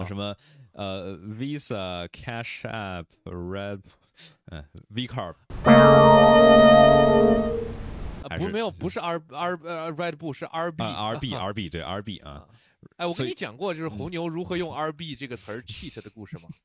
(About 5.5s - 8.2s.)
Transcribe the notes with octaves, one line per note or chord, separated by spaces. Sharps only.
C#3 A3 A#3 D#5